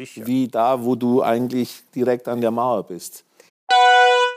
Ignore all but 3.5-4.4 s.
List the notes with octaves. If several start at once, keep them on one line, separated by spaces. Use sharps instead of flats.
B4 F#5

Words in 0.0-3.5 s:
wie da, wo du eigentlich direkt an der Mauer bist.